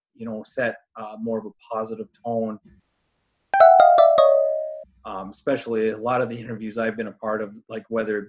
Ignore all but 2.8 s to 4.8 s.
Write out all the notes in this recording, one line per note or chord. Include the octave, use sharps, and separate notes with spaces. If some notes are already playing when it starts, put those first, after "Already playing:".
G5
E5 F#5
D#5 F5
D5 E5
C#5 D#5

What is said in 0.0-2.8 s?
you know, set uh, more of a positive tone